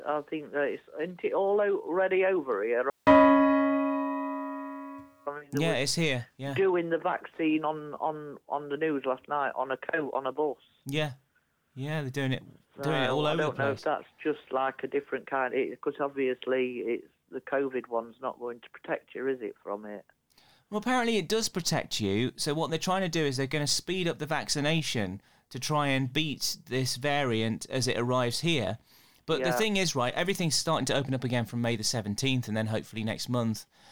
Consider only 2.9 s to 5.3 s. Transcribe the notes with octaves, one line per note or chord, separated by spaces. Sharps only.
C#4 D#5 B5